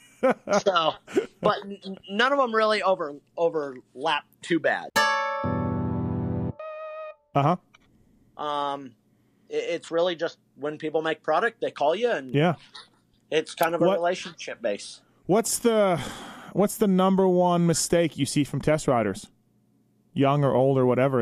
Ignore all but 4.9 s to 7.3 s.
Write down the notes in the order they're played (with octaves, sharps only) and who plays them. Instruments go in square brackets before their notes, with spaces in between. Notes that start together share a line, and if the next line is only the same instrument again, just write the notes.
[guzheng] A4 C#5 D5
[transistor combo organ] E2 G2 B2
D#5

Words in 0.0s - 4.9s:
so, but n- none of them really over overlap too bad.